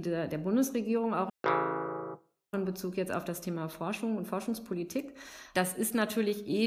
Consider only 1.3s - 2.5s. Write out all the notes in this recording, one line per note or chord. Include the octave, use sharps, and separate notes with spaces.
A1 C#3 E3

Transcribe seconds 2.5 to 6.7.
in Bezug jetzt auf das Thema Forschung und Forschungspolitik. Das ist natürlich eh